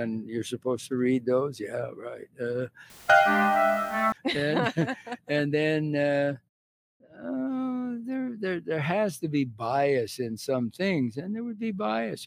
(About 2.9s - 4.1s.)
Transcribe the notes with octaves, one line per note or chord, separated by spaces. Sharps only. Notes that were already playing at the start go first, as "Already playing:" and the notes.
D#5 F5 G5 F#6
G#3 D4 G4
E5
A3